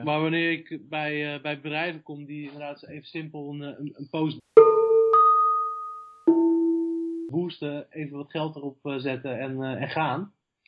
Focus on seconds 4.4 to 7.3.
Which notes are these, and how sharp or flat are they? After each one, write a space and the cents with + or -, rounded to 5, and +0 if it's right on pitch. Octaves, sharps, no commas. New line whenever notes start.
A4 +35
D#6 +0
E4 +10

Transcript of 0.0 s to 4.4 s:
Maar wanneer ik bij, bij bedrijven kom die inderdaad even simpel een, een, een post